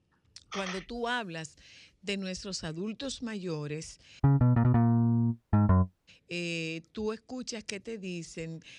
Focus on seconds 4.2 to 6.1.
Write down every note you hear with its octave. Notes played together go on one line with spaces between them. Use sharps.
C#3
B2
A#2
B2
A#2
G#2
F#2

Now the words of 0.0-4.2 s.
cuando tú hablas de nuestros adultos mayores,